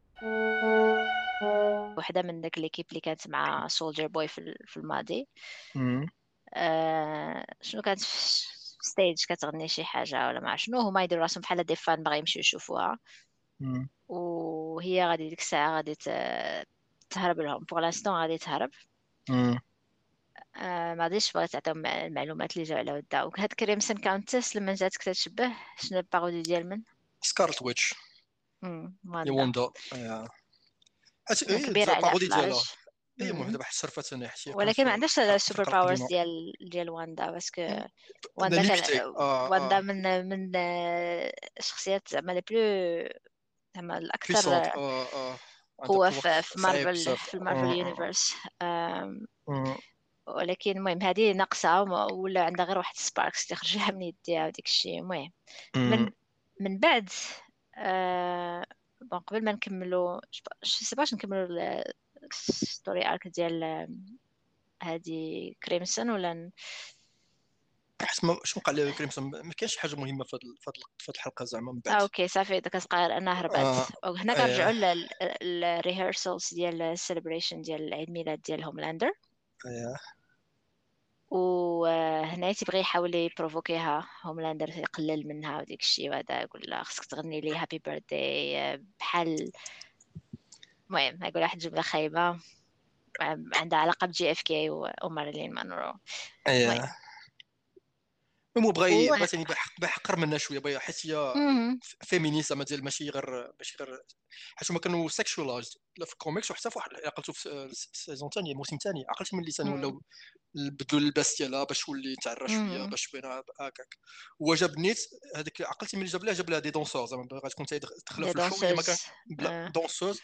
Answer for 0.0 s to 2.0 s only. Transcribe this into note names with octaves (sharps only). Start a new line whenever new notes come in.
A3 F#5
A3
G#3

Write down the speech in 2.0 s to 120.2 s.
واحدة من ذاك l'équipe اللي كانت مع سولجر بوي في, في الماضي. آه شنو كانت في stage كتغني شي حاجة ولا ما شنو هما يديروا راسهم بحال des fans باغي يمشيو يشوفوها. وهي غادي ديك الساعة غادي تهرب لهم. pour l'instant غادي تهرب. آه ما غاديش بغيت تعطيهم المعلومات اللي جاو على ودها. وهاد كريمسون كاونتس لما جات كتشبه شنو ال parodie ديال من؟ سكارلت ويتش ووندا كبيرة على ديالها. هي المهم دابا صرفت أنا حتى ولكن ما عندهاش ال super powers ديال ديال واندا parce que واندا كان واندا من من الشخصيات زعما les plus زعما الأكثر قوة في مارفل في ال Marvel universe ولكن المهم هذه ناقصة ولا عندها غير واحد sparks اللي خرجها من يديها وديك الشيء. المهم من من بعد آه bon قبل ما نكملو سي باش نكملو ال story arc ديال هادي كريمسون ولا ما شنو قال لي كريمسون ما كاينش حاجة مهمة في هاد الحلقة زعما من بعد. آه OK صافي داك صغير أنا هربت. آه. هنا كنرجعوا لل rehearsals ديال ال celebration ديال العيد ميلاد ديال هوملاندر اييه وهنا تيبغي يحاول يبروفوكيها هوملاندر يقلل منها وديك الشيء وهذا يقول لها خصك تغني لي happy birthday بحال المهم يقول واحد جملة خايبة عندها علاقة ب JFK ومارلين مونرو اييه مو بغى بغى ثاني بحقر منها شوية بغى حيت هي féministe زعما ديال ماشي غير ماشي غير حيت هما كانوا sexualized في الكوميكس وحتى في واحد عقلتو في ال saison الثانية الموسم الثاني عقلت ملي ثاني ولاو بدلوا اللباس ديالها باش تولي تعرى شوية باش بينها هكاك. هو جاب نيت هذيك عقلتي ملي جاب لها جاب لها des danseurs زعما باغا تكون تدخلها في ال show ما كان danseuses